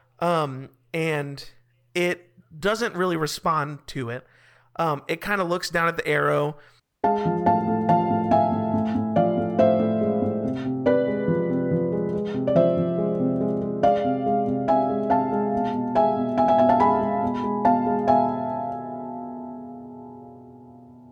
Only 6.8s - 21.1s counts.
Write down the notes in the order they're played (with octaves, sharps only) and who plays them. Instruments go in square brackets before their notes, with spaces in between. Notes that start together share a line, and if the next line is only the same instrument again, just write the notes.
[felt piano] G#3 F5 A5
F3
A2 F5 A5
A2
F3 F5 A5
A2
A2 E5 G#5
A2
A2
A2
F3 D5 F5
A2
A2 C5 E5
A2
G#3
A2
C3
C3
C3 B4 D5
G#3
F3
C3
F3
G#3
G#3
C3
D5
F3 C5 E5
F3
G#3
C3
G#3
G#3
G#3 D5 F5
C3
G#3
C3
C3 E5 G#5
G#3
C3 F5 A5
G#3
B2
B2
G#3 E5 G#5
B2
B2 E5 G#5
E5 G#5
B2 E5 G#5
F5 A5
G#3 G#5 B5
G#3
B2
G#3
B2 F5 A5
G#3
B2 E5 G#5